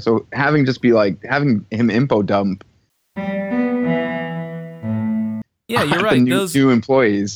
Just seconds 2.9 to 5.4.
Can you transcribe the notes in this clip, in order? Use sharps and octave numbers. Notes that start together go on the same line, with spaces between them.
G3
B3
E3
A2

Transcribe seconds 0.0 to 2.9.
So having just be like having him info dump.